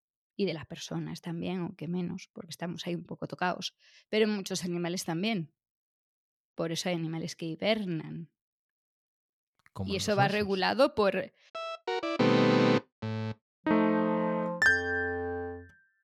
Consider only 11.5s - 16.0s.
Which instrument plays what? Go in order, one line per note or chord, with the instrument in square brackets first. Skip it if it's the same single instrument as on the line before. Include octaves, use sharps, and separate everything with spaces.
[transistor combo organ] E5
F#4 A#4
E4 D5
B2 D#3 G3 A3 B3 C4
A2
[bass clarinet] F3 [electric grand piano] A3 D#4
[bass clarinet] F2 [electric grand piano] G6 A6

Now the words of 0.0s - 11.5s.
y de las personas también, aunque menos, porque estamos ahí un poco tocados. Pero en muchos animales también. Por eso hay animales que hibernan. Como y eso va regulado por,